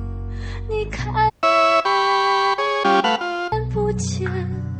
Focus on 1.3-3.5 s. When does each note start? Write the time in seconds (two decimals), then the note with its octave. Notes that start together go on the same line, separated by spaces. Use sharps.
1.43 E4 C#5 E5
1.85 G4 B5 C#6
2.58 G#4 C#5
2.85 G3 C#4 F4 G4
3.04 A3 B4 F5 F#5
3.21 F4